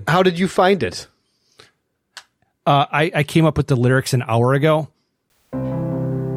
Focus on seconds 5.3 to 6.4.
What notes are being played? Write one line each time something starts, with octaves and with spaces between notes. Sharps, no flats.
C2 C4
E3
C3
C3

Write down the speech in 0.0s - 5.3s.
and how did you find it? uh, I, I came up with the lyrics an hour ago,